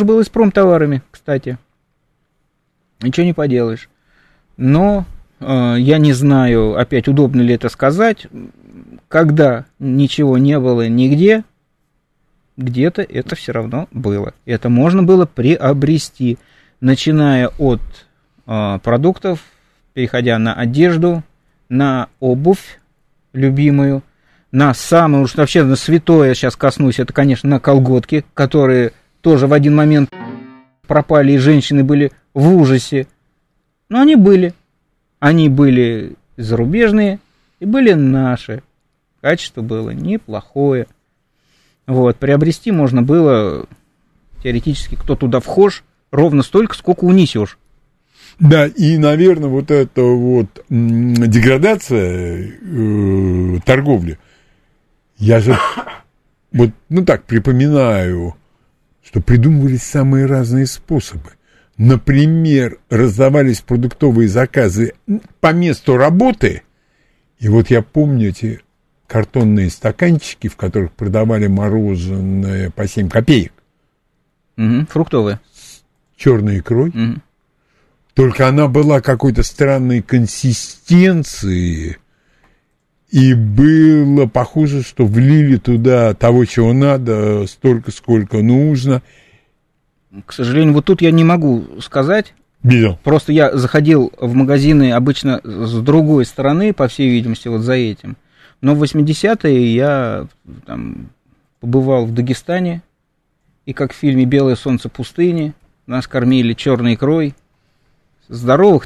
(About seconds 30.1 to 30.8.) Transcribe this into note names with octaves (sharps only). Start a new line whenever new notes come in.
F#3
A#2
C3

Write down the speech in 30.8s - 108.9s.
пропали, и женщины были в ужасе. Но они были. Они были зарубежные и были наши. Качество было неплохое. Вот, приобрести можно было теоретически, кто туда вхож, ровно столько, сколько унесешь. Да, и, наверное, вот эта вот деградация э, торговли, я же вот, ну так, припоминаю, что придумывались самые разные способы. Например, раздавались продуктовые заказы по месту работы, и вот я помню эти картонные стаканчики, в которых продавали мороженое по 7 копеек. Угу, фруктовые. С черной икрой. Угу. Только она была какой-то странной консистенции, и было похоже, что влили туда того, чего надо, столько, сколько нужно. К сожалению, вот тут я не могу сказать. Видел. Просто я заходил в магазины обычно с другой стороны, по всей видимости, вот за этим. Но в 80-е я там, побывал в Дагестане, и как в фильме «Белое солнце пустыни» нас кормили черной икрой, здоровых